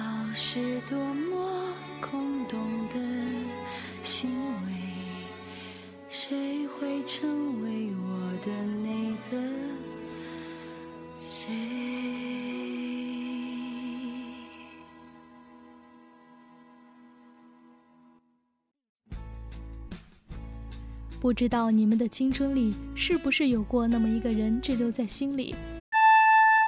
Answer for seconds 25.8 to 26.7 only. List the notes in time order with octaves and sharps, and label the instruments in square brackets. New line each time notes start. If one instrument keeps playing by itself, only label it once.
[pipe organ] A5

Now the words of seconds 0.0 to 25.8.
是多么空洞的行为，谁会成不知道你们的青春里是不是有过那么一个人滞留在心里？